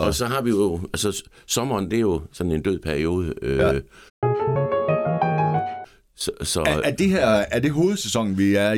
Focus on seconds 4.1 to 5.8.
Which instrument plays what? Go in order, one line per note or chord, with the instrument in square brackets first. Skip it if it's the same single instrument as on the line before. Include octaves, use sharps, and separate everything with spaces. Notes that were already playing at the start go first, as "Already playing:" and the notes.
[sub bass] B2 [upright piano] G#4
[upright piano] A4
[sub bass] C3
[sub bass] C#3 [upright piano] C#5
[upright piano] C#5
[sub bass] D#3 [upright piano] D#5
[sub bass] D#3 [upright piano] F5
[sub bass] E3
[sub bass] E3 [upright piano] G5
[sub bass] D#3
[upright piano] G#5
F#5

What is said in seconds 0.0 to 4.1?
Og så har vi jo, altså sommeren, det er jo sådan en død periode. Øh, ja.